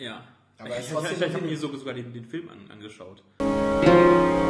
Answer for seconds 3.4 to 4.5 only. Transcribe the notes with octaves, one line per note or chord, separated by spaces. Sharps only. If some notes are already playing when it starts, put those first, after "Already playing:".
Already playing: G#2 D#3 G#3 C#4
F3 F#3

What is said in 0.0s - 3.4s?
Ja. Aber ich es ich, trotzdem ich, ich habe mir so, sogar den, den Film an, angeschaut.